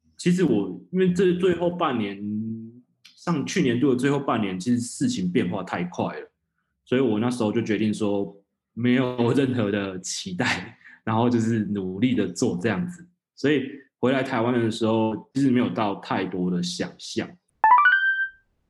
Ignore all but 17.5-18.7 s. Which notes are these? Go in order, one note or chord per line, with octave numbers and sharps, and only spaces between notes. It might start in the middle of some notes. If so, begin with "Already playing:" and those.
A5
B5
D6
F#6
G6